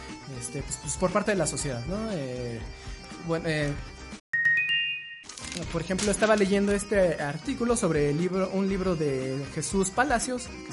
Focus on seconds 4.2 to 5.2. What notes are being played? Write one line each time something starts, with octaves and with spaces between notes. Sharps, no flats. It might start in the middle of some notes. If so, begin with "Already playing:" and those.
A#6
A#6
D#7
F7